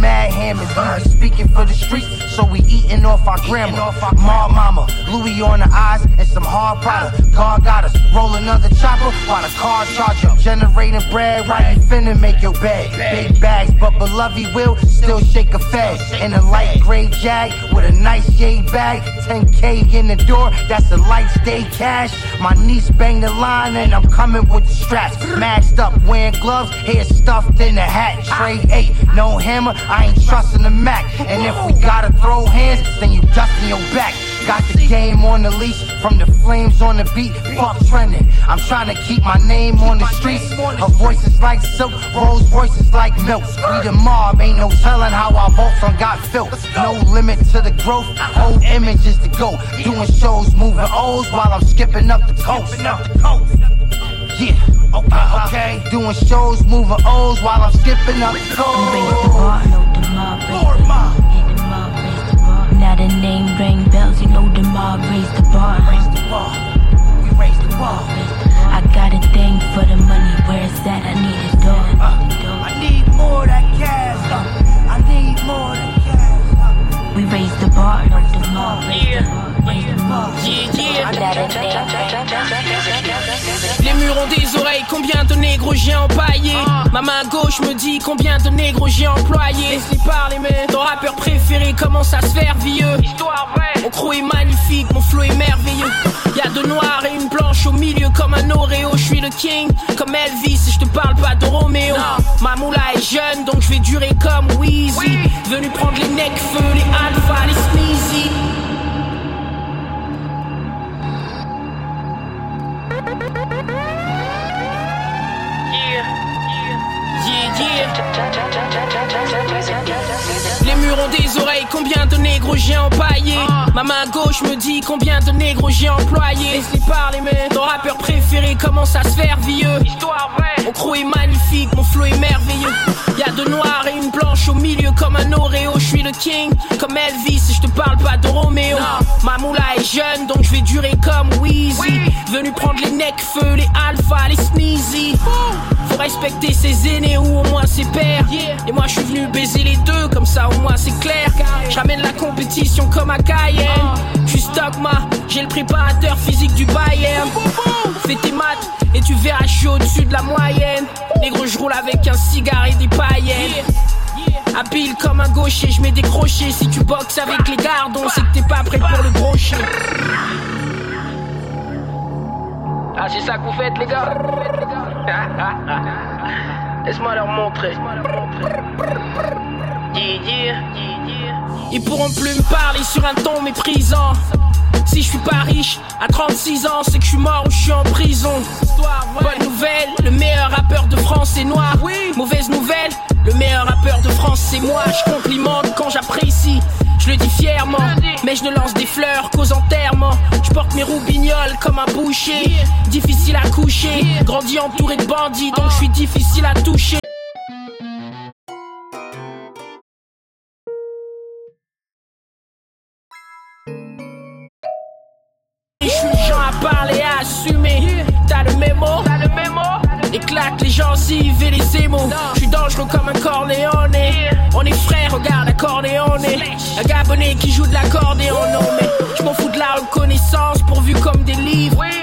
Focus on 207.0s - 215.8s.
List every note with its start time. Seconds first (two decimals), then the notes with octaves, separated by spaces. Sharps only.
207.04 D5
207.36 F#5
207.49 B3
207.68 A#4
207.81 A#3
207.99 A#2
208.12 B2
208.48 F4 F#5 B5 C6
208.92 B3 E4 F4 G4 A#4 D#5
209.12 C3 A3
209.56 D4 A#4
210.67 A#4
213.11 B5 E6 G#6 C7
213.67 D3 A3 C4 A#4 D#7 E7
213.98 D3 B3 C#5 C#6 C#7 D7
214.63 D#5 E5 F#5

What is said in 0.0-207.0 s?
mad hammers. Speaking for the streets, so we eating off our grammar. Ma mama, Louis on the eyes, and some hard product. God got us roll another chopper while the car charge up. Generating bread while you finna make your bed. Big bags, but beloved will still shake a fed. In a light gray jag with a nice J bag. 10K in the door, that's a light stay cash. My niece bang the line, and I'm coming with the straps. Maxed up, wearing gloves, hair stuffed in the hat. Trade 8, no hammer, I ain't trusting the Mac. And if we gotta throw hands, then you dusting your back. Got the game on the leash, from the flames on the beat, fuck trending. I'm trying to keep my name on the streets. Her voice is like silk, Rose voices like milk. We the mob, ain't no telling how our Voltron got filled. No limit to the growth, whole image is the go. Doing shows, moving O's while I'm skipping up the coast. Yeah, okay, okay. Doing shows, moving O's while I'm skipping up the coast. Bells, you know the mob raise the bar. Raise the bar. We raise the bar. I got a thing for the money, where it's at, I need a door. I need more that cash. uh, I need more that cash. We raise the bar, know the mob raise Les murs ont des oreilles, combien de négros j'ai empaillé. Ma main gauche me dit combien de négros j'ai employé. Laisse-les parler, mais ton rappeur préféré commence à se faire vieux? Mon crew est magnifique, mon flow est merveilleux. Y'a deux noirs et une blanche au milieu comme un Oreo. Je suis le king, comme Elvis, et je te parle pas de Roméo. Ma moula est jeune, donc je vais durer comme Weezy. Venu prendre les necks-feux, les alpha, les sneezy. Les murs ont des oreilles, combien de négros j'ai empaillé? Ma main gauche me dit combien de négros j'ai employé. Laisse-les parler mais ton rappeur préféré commence à se faire vieux? Mon crew est magnifique, mon flow est merveilleux. Y'a deux noirs et une blanche au milieu comme un Oreo. Je suis le king, comme Elvis et je te parle pas de Roméo. Ma moula est jeune donc je vais durer comme Weezy. Venu prendre les necks-feux, les alpha, les sneezy. Faut respecter ses aînés ou au moins ses pères Et moi je suis venu baiser les deux comme ça au moins c'est clair. J'amène la compétition comme à Cayenne. Je suis stockma, j'ai le préparateur physique du Bayern. Fais tes maths et tu verras je suis au-dessus de la moyenne. Négro je roule avec un cigare et des paillettes. Habile comme un gaucher, je mets des crochets. Si tu boxes avec les gardons, c'est que t'es pas prêt pour le brochet. Ah c'est ça que vous faites les gars? Laisse-moi leur montrer. Ils pourront plus me parler sur un ton méprisant. Si je suis pas riche, à 36 ans, c'est que je suis mort ou je suis en prison. Bonne nouvelle, le meilleur rappeur de France est noir. Mauvaise nouvelle, le meilleur rappeur de France c'est moi. Je complimente quand j'apprécie. Je le dis fièrement, mais je ne lance des fleurs qu'aux enterrements. Je porte mes roubignoles comme un boucher. Difficile à coucher, grandi entouré de bandits, donc je suis difficile à toucher.